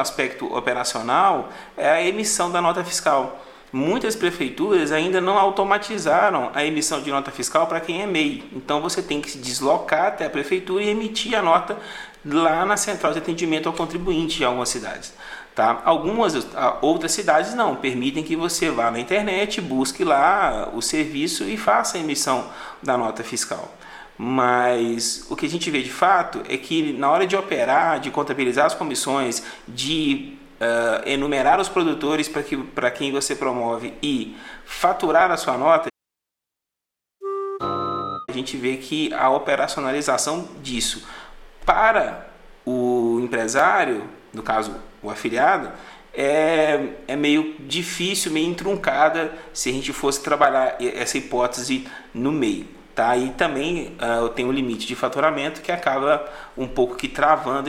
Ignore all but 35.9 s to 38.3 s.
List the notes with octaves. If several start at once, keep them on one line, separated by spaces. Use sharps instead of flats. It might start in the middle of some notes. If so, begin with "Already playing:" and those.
G4
G2 C#3 F4 D#6 E6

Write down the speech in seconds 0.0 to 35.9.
aspecto operacional, é a emissão da nota fiscal. Muitas prefeituras ainda não automatizaram a emissão de nota fiscal para quem é MEI. Então você tem que se deslocar até a prefeitura e emitir a nota lá na central de atendimento ao contribuinte em algumas cidades. Tá? Algumas outras cidades não, permitem que você vá na internet, busque lá o serviço e faça a emissão da nota fiscal. Mas o que a gente vê de fato é que na hora de operar, de contabilizar as comissões, de uh, enumerar os produtores para que, quem você promove e faturar a sua nota,